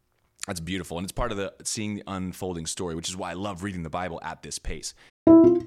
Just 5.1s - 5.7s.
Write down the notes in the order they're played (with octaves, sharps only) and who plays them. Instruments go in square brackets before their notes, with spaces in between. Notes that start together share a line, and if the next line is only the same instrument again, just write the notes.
[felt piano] E4
F4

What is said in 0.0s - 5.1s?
that's beautiful. And it's part of the seeing the unfolding story, which is why I love reading the Bible at this pace.